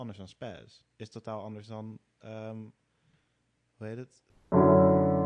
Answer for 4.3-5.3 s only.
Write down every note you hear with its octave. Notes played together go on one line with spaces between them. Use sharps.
F#2 D3 F#3 C#4 E4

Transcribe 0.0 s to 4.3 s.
anders dan Spaz. Is totaal anders dan, ehm, hoe heet het?